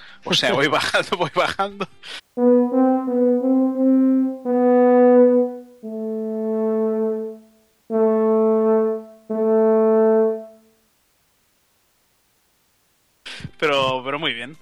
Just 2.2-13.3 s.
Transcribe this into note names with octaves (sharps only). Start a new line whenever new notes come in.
B3
C4
B3
C4
C4
B3
A3
A3
A3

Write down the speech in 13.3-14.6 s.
pero, pero muy bien.